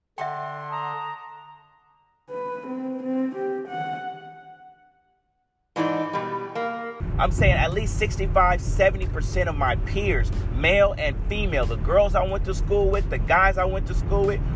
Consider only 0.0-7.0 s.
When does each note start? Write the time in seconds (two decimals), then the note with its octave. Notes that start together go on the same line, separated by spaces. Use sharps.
0.18 D3 E5 F#5 G5 C6
0.70 A5 A#5 D#6
2.30 B4
2.67 C4
3.03 C4
3.35 G4
3.68 F#5
5.76 G#2 E3 D4 D#4 D5
6.13 B2 G3
6.55 A#3